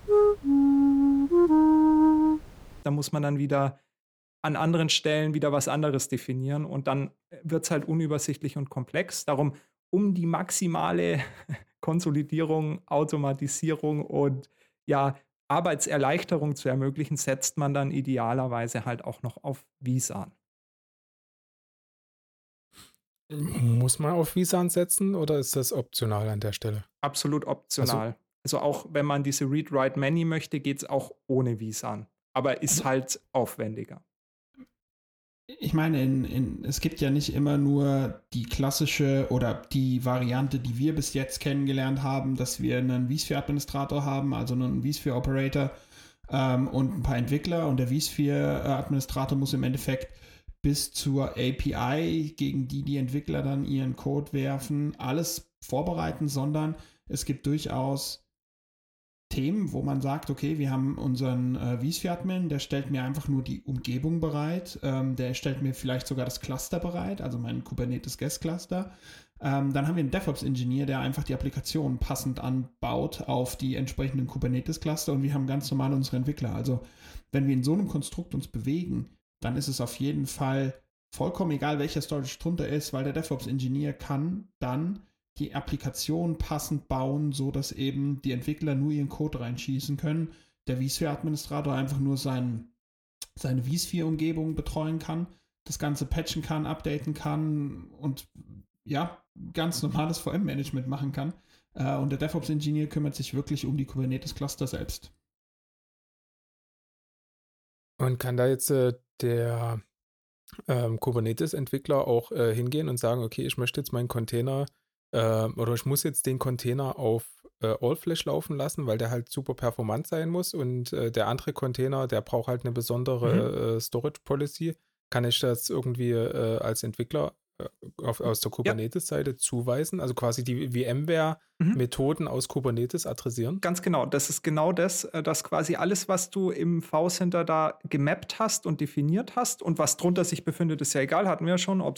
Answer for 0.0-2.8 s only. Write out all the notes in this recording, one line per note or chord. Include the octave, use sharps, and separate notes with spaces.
G#4
C#4
F4
D#4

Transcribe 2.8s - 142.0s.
Da muss man dann wieder an anderen Stellen wieder was anderes definieren und dann wird es halt unübersichtlich und komplex. Darum um die maximale Konsolidierung, Automatisierung und ja, Arbeitserleichterung zu ermöglichen, setzt man dann idealerweise halt auch noch auf vSAN. Muss man auf vSAN setzen oder ist das optional an der Stelle? Absolut optional. Also, also auch wenn man diese Read-Write-Many möchte, geht es auch ohne vSAN. Aber ist also halt aufwendiger ich meine, in, in, es gibt ja nicht immer nur die klassische oder die Variante, die wir bis jetzt kennengelernt haben, dass wir einen vSphere-Administrator haben, also einen vSphere-Operator ähm, und ein paar Entwickler. Und der vSphere-Administrator muss im Endeffekt bis zur API, gegen die die Entwickler dann ihren Code werfen, alles vorbereiten, sondern es gibt durchaus Themen, wo man sagt, okay, wir haben unseren äh, vSphere-Admin, der stellt mir einfach nur die Umgebung bereit, ähm, der stellt mir vielleicht sogar das Cluster bereit, also mein Kubernetes Guest Cluster. Ähm, dann haben wir einen DevOps-Ingenieur, der einfach die Applikation passend anbaut auf die entsprechenden Kubernetes-Cluster und wir haben ganz normal unsere Entwickler. Also wenn wir in so einem Konstrukt uns bewegen, dann ist es auf jeden Fall vollkommen egal, welcher Storage drunter ist, weil der DevOps-Ingenieur kann dann die Applikation passend bauen, so dass eben die Entwickler nur ihren Code reinschießen können. Der vSphere-Administrator einfach nur sein, seine vSphere-Umgebung betreuen kann, das Ganze patchen kann, updaten kann und ja, ganz normales VM-Management machen kann. Äh, und der DevOps-Ingenieur kümmert sich wirklich um die Kubernetes-Cluster selbst. Und kann da jetzt äh, der ähm, Kubernetes-Entwickler auch äh, hingehen und sagen, okay, ich möchte jetzt meinen Container äh, oder ich muss jetzt den Container auf äh, All-Flash laufen lassen, weil der halt super performant sein muss und äh, der andere Container, der braucht halt eine besondere mhm. Äh, Storage Policy. Kann ich das irgendwie äh, als Entwickler äh, auf, aus der Kubernetes-Seite ja. zuweisen? Also quasi die VMware-Methoden mhm. aus Kubernetes adressieren? Ganz genau. Das ist genau das, dass quasi alles, was du im V-Center da gemappt hast und definiert hast und was drunter sich befindet, ist ja egal, hatten wir ja schon, ob